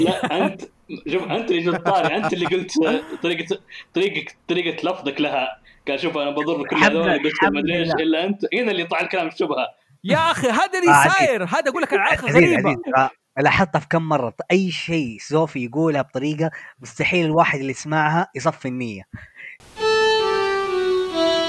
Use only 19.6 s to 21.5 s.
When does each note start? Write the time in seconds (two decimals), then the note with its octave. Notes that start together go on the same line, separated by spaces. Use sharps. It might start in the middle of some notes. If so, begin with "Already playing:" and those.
19.78 A4
20.24 G4
20.70 F#4
21.14 E4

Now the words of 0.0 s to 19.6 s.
لا انت شوف أنت اللي جبت طاري أنت اللي قلت طريقه طريقه طريقة لفظك لها. قال شوف أنا بضر كل هذول بس ما أدري إيش. إلا أنت. هنا اللي طلع الكلام الشبهه يا أخي هذا اللي. صاير. هذا أقول لك العلاقة غريبه لاحظتها في كم مرة. أي شيء زوفي يقولها بطريقة مستحيل الواحد اللي يسمعها يصفي النية.